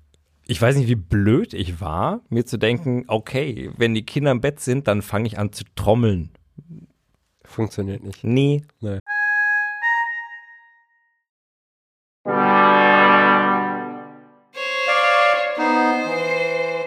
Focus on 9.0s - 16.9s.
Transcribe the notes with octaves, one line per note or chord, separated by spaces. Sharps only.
G#5
A#5
B2 D3 G3
C5 C#5
D5 F5
B3 D#4 C5
E3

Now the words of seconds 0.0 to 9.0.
Ich weiß nicht, wie blöd ich war, mir zu denken, okay, wenn die Kinder im Bett sind, dann fange ich an zu trommeln. Funktioniert nicht. Nee, Nee.